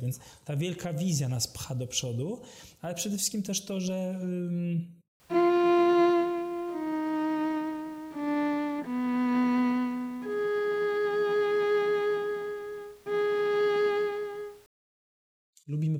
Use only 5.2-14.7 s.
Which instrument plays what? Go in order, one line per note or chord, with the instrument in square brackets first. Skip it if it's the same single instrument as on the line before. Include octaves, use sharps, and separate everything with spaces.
[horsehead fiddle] F4
D#4
D4
B3
G#4
G#4